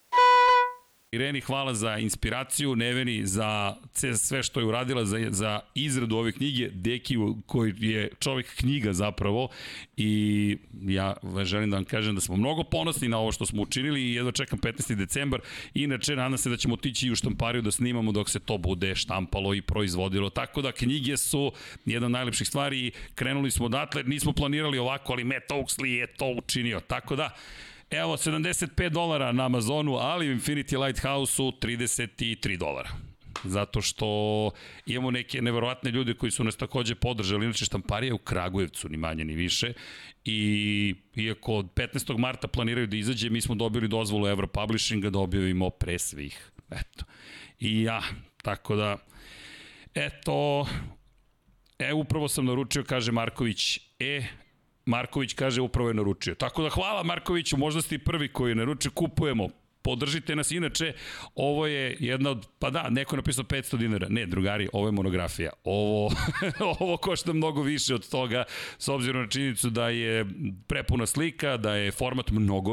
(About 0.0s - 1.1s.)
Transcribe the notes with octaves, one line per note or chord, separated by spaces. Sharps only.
B4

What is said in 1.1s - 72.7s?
Ireni hvala za inspiraciju, Neveni za sve što je uradila za, za izradu ove knjige, Dekiju koji je čovek knjiga zapravo i ja želim da vam kažem da smo mnogo ponosni na ovo što smo učinili i jedva čekam 15. decembar. Inače, nadam se da ćemo otići i u štampariju da snimamo dok se to bude štampalo i proizvodilo. Tako da knjige su jedna od najlepših stvari i krenuli smo odatle, nismo planirali ovako, ali Matt Oaksley je to učinio. Tako da, Evo, 75 dolara na Amazonu, ali u Infinity Lighthouse-u 33 dolara zato što imamo neke neverovatne ljude koji su nas takođe podržali, inače štamparija u Kragujevcu, ni manje ni više, i iako od 15. marta planiraju da izađe, mi smo dobili dozvolu Euro Publishinga da objavimo pre svih. Eto. I ja, tako da, eto, e, upravo sam naručio, kaže Marković, e, Marković kaže upravo je naručio. Tako da hvala Markoviću, možda ste i prvi koji naručio, kupujemo podržite nas. Inače, ovo je jedna od, pa da, neko je napisao 500 dinara. Ne, drugari, ovo je monografija. Ovo, ovo košta mnogo više od toga, s obzirom na činjenicu da je prepuna slika, da je format mnogo